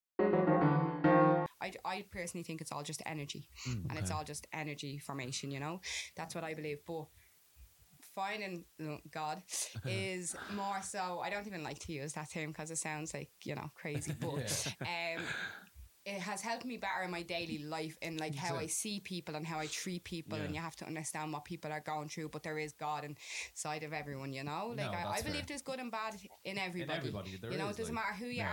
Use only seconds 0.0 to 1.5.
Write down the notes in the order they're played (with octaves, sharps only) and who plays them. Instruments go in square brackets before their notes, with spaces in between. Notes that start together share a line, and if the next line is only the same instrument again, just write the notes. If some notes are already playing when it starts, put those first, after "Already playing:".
[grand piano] F#3 G#3
E3 F#3
D#3 F3
D3 E3
D#3 F3